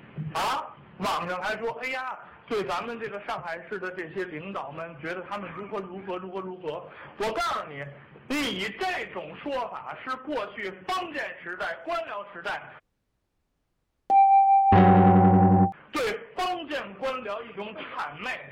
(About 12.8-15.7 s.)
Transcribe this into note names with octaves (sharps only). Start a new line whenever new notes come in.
G5
G2 F#3